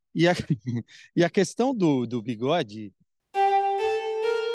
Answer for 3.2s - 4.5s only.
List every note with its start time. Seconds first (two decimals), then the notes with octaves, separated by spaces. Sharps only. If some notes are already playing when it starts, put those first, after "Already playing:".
3.35 G4
3.79 A4
4.23 A#4